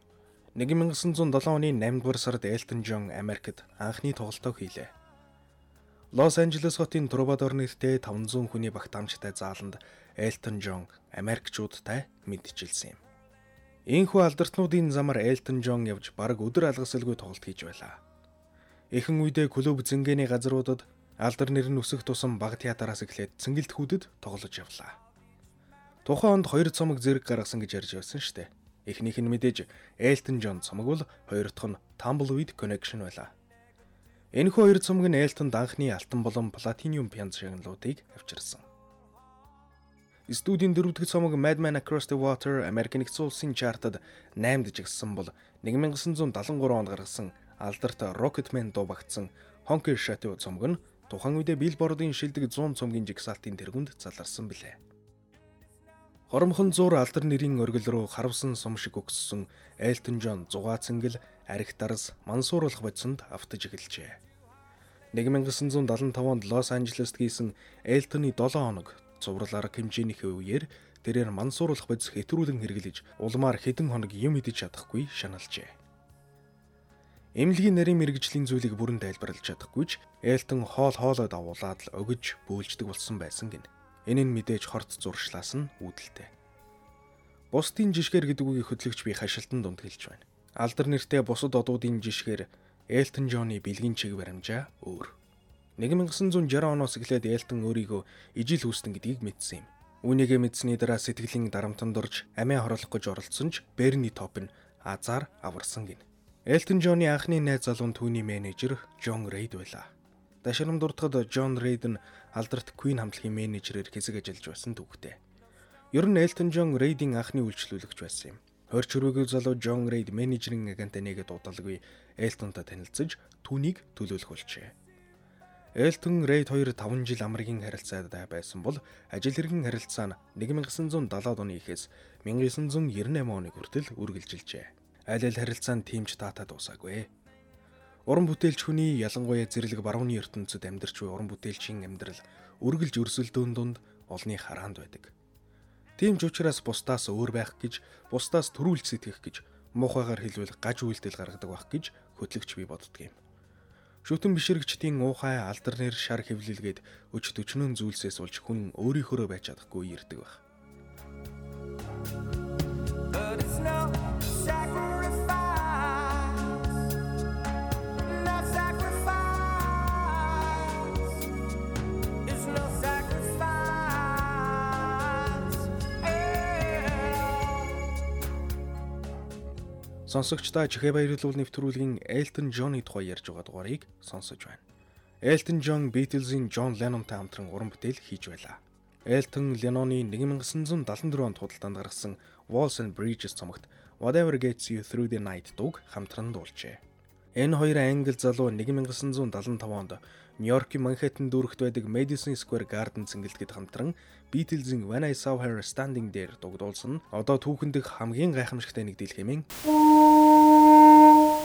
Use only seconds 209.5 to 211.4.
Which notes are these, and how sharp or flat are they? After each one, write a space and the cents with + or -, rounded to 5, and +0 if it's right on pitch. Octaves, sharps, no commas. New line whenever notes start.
D#4 -35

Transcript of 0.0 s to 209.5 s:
1907 оны 8 дугаар сард Elton John Америкт анхны тоглолтоо хийлээ. Лос Анжелес хотын Трубадор нэртэй 500 хүний багт амжтай зааланд Elton John Америкчуудтай мэдчилсэн юм. Ийхүү алдартнуудын замаар Elton John явж бараг өдөр алгасалгүй тоглолт хийж байлаа. Эхэн үедээ клуб зингээний газруудад алдар нэр нь өсөх тусам баг театраас эхлээд цэнгэлдэхүүдэд тоглож явлаа. Тухайн онд хоёр цомог зэрэг гаргасан гэж ярьж байсан дээ. Эхнийх нь мэдээж Elton John цомог бол хоёр дахь нь Tumbleweed Connection байлаа. Энэхүү хоёр цомог нь Elton-д анхны алтан болон платинум пянз шагналуудыг авчирсан. Студийн дөрөв дэх цомог Madman Across the Water Америкийн нэгдсэн улсын чартад 8-д жигссэн бол 1973 онд гаргасан алдарт Rocketman дуу багтсан Honky Chateau цомог нь Тухайн үедээ Billboard-ын шилдэг 100 цомгийн жигсаалтын тэргүнд заларсан билээ. Хоромхон зур алдар нэрийн оргил руу харавсан сум шиг өгссөн Элтон Джон зугаа цэнгэл арх дарс мансууруулах бодсонд автаж эхэлжээ. 1975 онд Лос Анжелест гийсэн Элтоны 7 хоног цуврал арга хэмжээнийхээ үеэр тэрээр мансууруулах бодис хэтрүүлэн хэрэглэж улмаар хэдэн хоног юм идэж чадахгүй шаналжээ. Эмнэлгийн нарийн мэрэгжлийн зүйлийг бүрэн тайлбарлаж чадахгүйч Элтон хоол хоолой давуулаад л өгөж бөөлждөг болсон байсан гин. Энэ нь мэдээж хорт зуршлаас нь үүдэлтэй. Бусдын жишгээр гэдэг үгийг хөтлөгч би хашилтанд дундгэлж байна. Алдар нэртэй бусад одуудын жишгээр Элтон Джонны бэлгийн чиг баримжаа өөр. 1960 оноос эхлээд Элтон өөрийгөө ижил хүүстэн гэдгийг мэдсэн юм. Үүнийгээ мэдсэний дараа сэтгэлийн дарамтанд орж амиа хорлох гэж оролцсон ч Берни Топ нь азар аварсан гин. Элтон Джонны анхны найз залуу нь түүний менежер Джон Рейд байлаа. Дашрам дуртахад Джон Рейд нь алдарт Queen хамтлагийн менежерээр хэсэг ажиллаж байсан түүхтэй. Ер нь Элтон Джон Рейдийн анхны үйлчлүүлэгч байсан юм. Хорч өрөөгөө залуу Джон Рейд менежерийн агентаа нэгэд удалгүй Элтонтой танилцж түүнийг төлөөлөх болжээ. Элтон Рейд 2 5 жил амргийн харилцаад байсан бол ажил хэргийн харилцаа нь 1970 оны ихээс 1998 оны хүртэл үргэлжилжээ аль аль харилцаанд тимч таатаа дуусаагүй. Уран бүтээлч хүний ялангуяа зэрлэг барууны ертөнцид амьдарч буй уран бүтээлчийн амьдрал үргэлж өрсөлдөөн дунд олны хараанд байдаг. Тийм ч учраас бусдаас өөр байх гэж, бусдаас төрүүлж сэтгэх гэж, муухайгаар хэлвэл гаж үйлдэл гаргадаг байх гэж хөтлөгч би боддөг юм. Шүтэн бишрэгчдийн уухай алдар нэр шар хэвлэлгээд өч төчнөн зүйлсээс болж хүн өөрийнхөө байж чадахгүй ирдэг байх. Сонсогчдаа чихээ баярлуул нэвтрүүлгийн Elton John-ы тухай ярьж байгаа дугаарыг сонсож байна. Elton John Beatles-ийн John Lennon-тай хамтран уран бүтээл хийж байлаа. Elton Lennon-ы 1974 онд худалдаанд гаргасан Walls and Bridges цомогт Whatever Gets You Through the Night дууг хамтран дуулжээ. Энэ хоёр англи залуу 1975 онд Нью-Йоркийн Манхэттен дүүрэгт байдаг Madison Square Garden цэнгэлдэгэд хамтран Beatles-ийн When I Saw Her Standing There дугдуулсан одоо түүхэн дэх хамгийн гайхамшигтай нэгдэл хэмээн